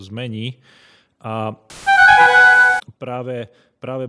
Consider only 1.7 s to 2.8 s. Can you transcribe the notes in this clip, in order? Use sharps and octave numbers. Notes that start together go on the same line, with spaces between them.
G5
F#5
G#5
B4
F#5